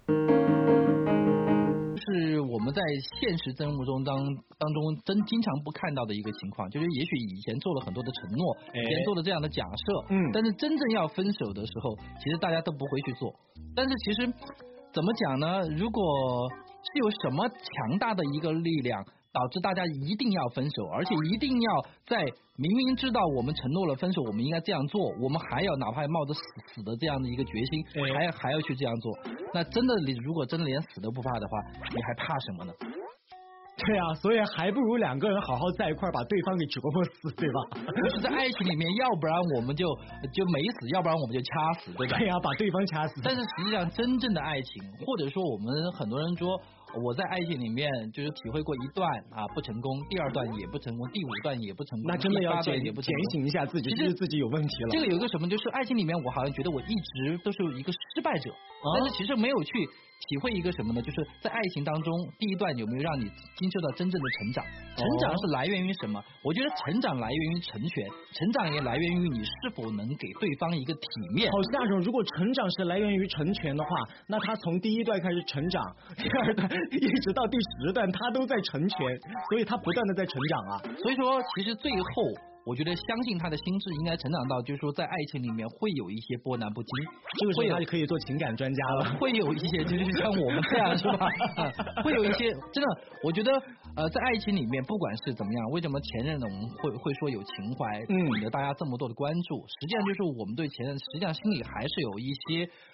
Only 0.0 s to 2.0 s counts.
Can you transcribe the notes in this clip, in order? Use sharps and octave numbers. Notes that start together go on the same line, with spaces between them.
D#3
A#3 C#4
D#3
A#3 C#4
D#3
G#3 D#4
D#3
G#3 D#4
D#3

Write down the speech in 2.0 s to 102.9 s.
是我们在现实生活中当当中真经常不看到的一个情况，就是也许以前做了很多的承诺，以前做了这样的假设，嗯，但是真正要分手的时候，其实大家都不会去做。但是其实怎么讲呢？如果是有什么强大的一个力量。导致大家一定要分手，而且一定要在明明知道我们承诺了分手，我们应该这样做，我们还要哪怕冒着死死的这样的一个决心，还还要去这样做。那真的，你如果真的连死都不怕的话，你还怕什么呢？对啊，所以还不如两个人好好在一块儿，把对方给折磨死，对吧？就是在爱情里面，要不然我们就就没死，要不然我们就掐死，对吧？对呀，把对方掐死。但是实际上，真正的爱情，或者说我们很多人说。我在爱情里面就是体会过一段啊不成功，第二段也不成功，第五段也不成功，那真的要检也不检醒一下自己，其实自己有问题了。这个有一个什么，就是爱情里面我好像觉得我一直都是一个失败者，但是其实没有去体会一个什么呢？就是在爱情当中，第一段有没有让你经受到真正的成长？成长是来源于什么？我觉得成长来源于成全，成长也来源于你是否能给对方一个体面。好下种，如果成长是来源于成全的话，那他从第一段开始成长，第二段。一直到第十段，他都在成全，所以他不断的在成长啊。所以说，其实最后，我觉得相信他的心智应该成长到，就是说在爱情里面会有一些波澜不惊。这个时候他就可以做情感专家了。会有一些，就是像我们这样，是吧？会有一些，真的，我觉得，呃，在爱情里面，不管是怎么样，为什么前任呢？我们会会说有情怀，引得大家这么多的关注。实际上，就是我们对前任，实际上心里还是有一些。